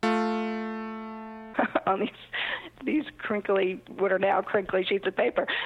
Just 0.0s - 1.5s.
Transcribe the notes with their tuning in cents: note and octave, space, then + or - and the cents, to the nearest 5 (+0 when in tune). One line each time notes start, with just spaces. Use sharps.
A3 +0 F4 +5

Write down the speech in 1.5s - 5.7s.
on these these crinkly, what are now crinkly sheets of paper,